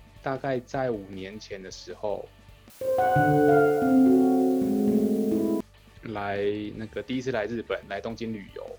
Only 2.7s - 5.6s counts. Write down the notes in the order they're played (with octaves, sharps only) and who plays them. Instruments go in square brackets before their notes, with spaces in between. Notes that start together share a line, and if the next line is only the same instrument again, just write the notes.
[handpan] C5
F#5
D3
F5
C4
F#4
G#3
A3
E4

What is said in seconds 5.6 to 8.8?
来那个第一次来日本，来东京旅游。